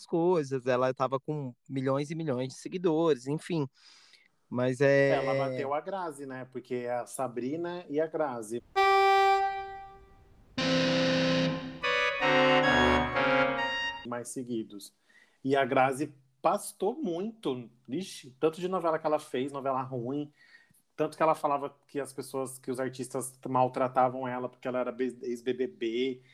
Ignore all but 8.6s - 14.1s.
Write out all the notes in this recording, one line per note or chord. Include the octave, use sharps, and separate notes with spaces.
G4
E3 C4
B4 C#5 D5 B5 D#6
D3 C4 F#4 A#5
D2 B2 C#5 G#6
C#3 A#3 C4 C#4
A#5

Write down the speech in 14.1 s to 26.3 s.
mais seguidos. E a Grazi pastou muito, Ixi, tanto de novela que ela fez, novela ruim, tanto que ela falava que as pessoas, que os artistas maltratavam ela porque ela era ex-BBB